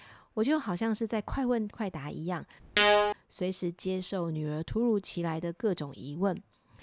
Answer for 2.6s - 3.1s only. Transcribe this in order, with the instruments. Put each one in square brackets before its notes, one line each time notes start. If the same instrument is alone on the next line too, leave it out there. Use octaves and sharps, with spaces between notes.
[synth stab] G#3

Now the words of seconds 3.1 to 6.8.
随时接受女儿突如其来的各种疑问。